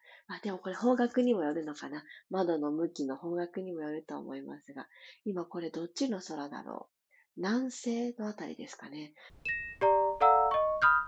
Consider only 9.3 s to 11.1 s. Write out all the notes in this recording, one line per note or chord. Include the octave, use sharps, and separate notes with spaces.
A#6 E7
G4 D5 A#5
A4 D5 F5 F#5 A#5 E6
D#5 C#6
B5 D#6 F6 G6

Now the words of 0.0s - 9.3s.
まあ、でもこれ方角にもよるのかな。窓の向きの方角にもよると思いますが、今これどっちの空だろう？南西のあたりですかね？